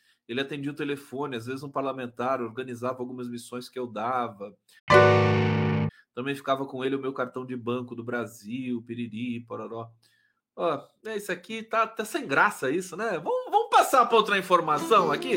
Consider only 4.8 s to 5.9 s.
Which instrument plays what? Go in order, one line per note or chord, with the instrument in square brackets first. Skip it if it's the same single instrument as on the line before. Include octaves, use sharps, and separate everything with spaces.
[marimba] G#2 B4 F#6 [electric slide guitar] D#3 A3 A#4 [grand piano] F#4 D5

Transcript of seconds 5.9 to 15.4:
Também ficava com ele o meu cartão de banco do Brasil, piriri, pororó. Ó, é isso aqui, tá, tá sem graça isso, né? Vamos, vamos passar para outra informação aqui?